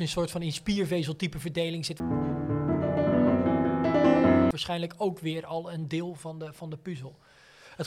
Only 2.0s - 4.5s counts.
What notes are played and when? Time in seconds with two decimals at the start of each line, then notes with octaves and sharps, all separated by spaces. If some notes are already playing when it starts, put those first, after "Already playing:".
Already playing: E2 E3
2.10 D3
2.30 D3
2.49 D3
2.68 F#2 E4
2.82 D4
2.88 E3
2.97 D4
3.07 F#2
3.12 B3
3.26 F#2 C4
3.46 E3
3.65 E3
3.84 E3 E4
3.94 D4
4.04 E3 C4
4.15 D4
4.24 F#2